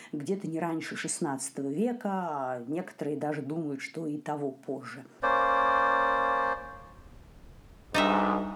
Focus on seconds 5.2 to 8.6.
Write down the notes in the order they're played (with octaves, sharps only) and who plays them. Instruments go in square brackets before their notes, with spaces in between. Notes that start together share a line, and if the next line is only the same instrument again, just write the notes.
[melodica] A#3 C#4 C5 D5
[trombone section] B1 G#2 [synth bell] G3 D4 [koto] D#4 D#5 E5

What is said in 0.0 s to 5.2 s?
где-то не раньше XVI века, а некоторые даже думают, что и того позже.